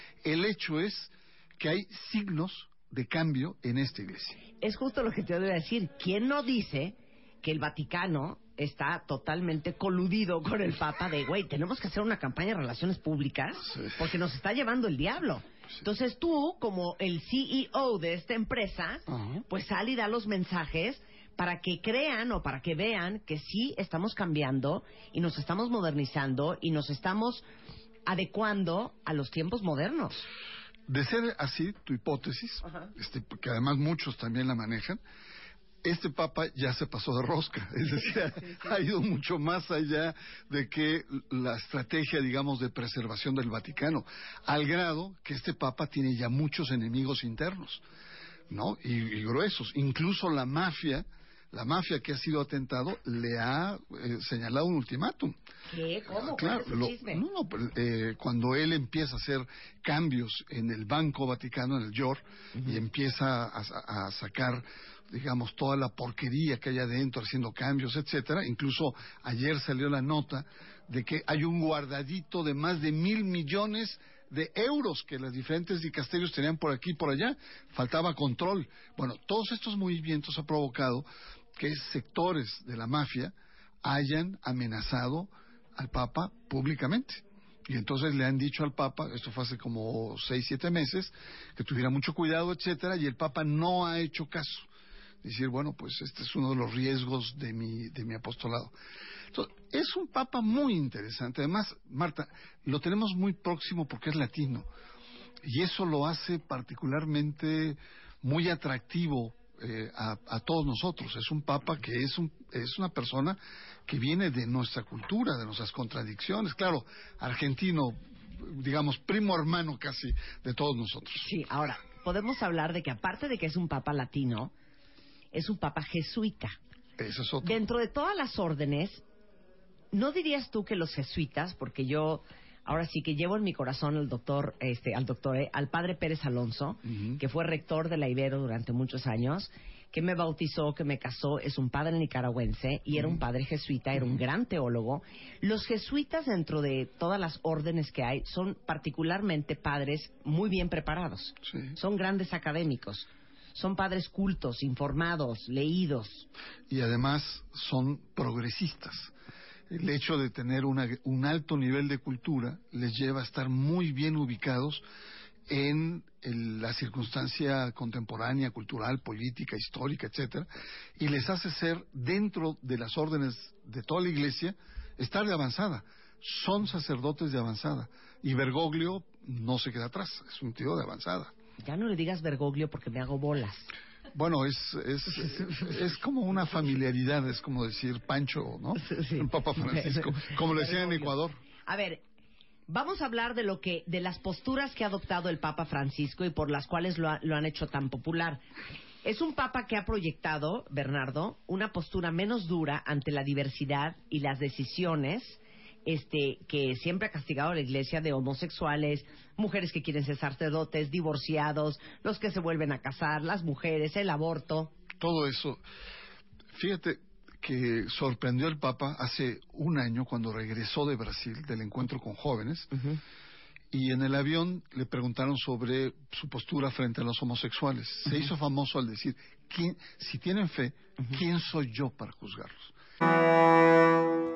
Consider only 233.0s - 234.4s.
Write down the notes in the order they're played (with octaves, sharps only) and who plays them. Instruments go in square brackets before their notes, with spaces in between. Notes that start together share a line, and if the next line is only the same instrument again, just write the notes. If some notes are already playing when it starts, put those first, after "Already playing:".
Already playing: [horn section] E3 [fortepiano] F#3 B3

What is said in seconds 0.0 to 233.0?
el hecho es que hay signos de cambio en esta iglesia. Es justo lo que te voy a decir. ¿Quién no dice que el Vaticano está totalmente coludido con el Papa de, güey, tenemos que hacer una campaña de relaciones públicas porque nos está llevando el diablo? Entonces tú, como el CEO de esta empresa, pues sal y da los mensajes para que crean o para que vean que sí estamos cambiando y nos estamos modernizando y nos estamos adecuando a los tiempos modernos. De ser así, tu hipótesis, Ajá. este, que además muchos también la manejan, este Papa ya se pasó de rosca, es decir, ha ido mucho más allá de que la estrategia, digamos, de preservación del Vaticano, al grado que este Papa tiene ya muchos enemigos internos, ¿no? Y, y gruesos, incluso la mafia, la mafia que ha sido atentado, le ha eh, señalado un ultimátum. ¿Qué? ¿Cómo? Claro, ¿Cuál es el lo- chisme? no, no, pero, eh, cuando él empieza a hacer cambios en el Banco Vaticano, en el YOR, y empieza a, a sacar, digamos, toda la porquería que hay adentro, haciendo cambios, etcétera. Incluso ayer salió la nota de que hay un guardadito de más de mil millones de euros que las diferentes dicasterios tenían por aquí y por allá. Faltaba control. Bueno, todos estos movimientos han provocado que sectores de la mafia hayan amenazado al Papa públicamente. Y entonces le han dicho al Papa, esto fue hace como seis, siete meses, que tuviera mucho cuidado, etcétera, y el Papa no ha hecho caso. Decir, bueno, pues este es uno de los riesgos de mi, de mi apostolado. Es un Papa muy interesante. Además, Marta, lo tenemos muy próximo porque es latino. Y eso lo hace particularmente muy atractivo eh, a, a todos nosotros. Es un papa que es, un, es una persona que viene de nuestra cultura, de nuestras contradicciones. Claro, argentino, digamos, primo hermano casi de todos nosotros. Sí, ahora, podemos hablar de que aparte de que es un papa latino, es un papa jesuita. Eso es otro. Dentro de todas las órdenes, ¿no dirías tú que los jesuitas, porque yo ahora sí que llevo en mi corazón al doctor, este, al doctor, eh, al padre Pérez Alonso, que fue rector de la Ibero durante muchos años, que me bautizó, que me casó, es un padre nicaragüense y era un padre jesuita, era un gran teólogo. Los jesuitas dentro de todas las órdenes que hay son particularmente padres muy bien preparados. Sí. Son grandes académicos. Son padres cultos, informados, leídos. y además son progresistas. El hecho de tener una- un alto nivel de cultura les lleva a estar muy bien ubicados en el- la circunstancia contemporánea, cultural, política, histórica, etcétera, y les hace ser dentro de las órdenes de toda la Iglesia estar de avanzada. Son sacerdotes de avanzada y Bergoglio no se queda atrás, es un tío de avanzada. Ya no le digas Bergoglio porque me hago bolas. Bueno, es, es, es como una familiaridad, es como decir Pancho, ¿no? Sí. El Papa Francisco, como lo decían en Ecuador. A ver, vamos a hablar de lo que, de las posturas que ha adoptado el Papa Francisco y por las cuales lo, ha- lo han hecho tan popular. Es un papa que ha proyectado, Bernardo, una postura menos dura ante la diversidad y las decisiones este, que siempre ha castigado a la iglesia de homosexuales, mujeres que quieren ser sacerdotes, divorciados, los que se vuelven a casar, las mujeres, el aborto. Todo eso. Fíjate que sorprendió el Papa hace un año cuando regresó de Brasil del encuentro con jóvenes y en el avión le preguntaron sobre su postura frente a los homosexuales. Se hizo famoso al decir, ¿quién, si tienen fe, ¿quién soy yo para juzgarlos?